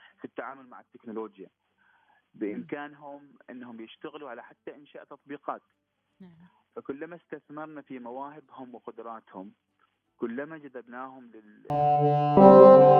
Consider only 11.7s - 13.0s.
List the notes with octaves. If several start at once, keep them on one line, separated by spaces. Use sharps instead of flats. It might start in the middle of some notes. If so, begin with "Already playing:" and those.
Already playing: D3
D3
G3 C4
D3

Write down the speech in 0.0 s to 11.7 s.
في التعامل مع التكنولوجيا. بإمكانهم إنهم يشتغلوا على حتى إنشاء تطبيقات. نعم. فكلما استثمرنا في مواهبهم وقدراتهم كلما جذبناهم